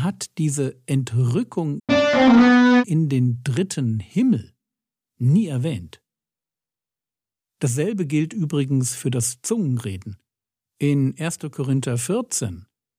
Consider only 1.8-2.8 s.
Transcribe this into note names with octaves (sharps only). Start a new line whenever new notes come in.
D4
C4
A#3
B3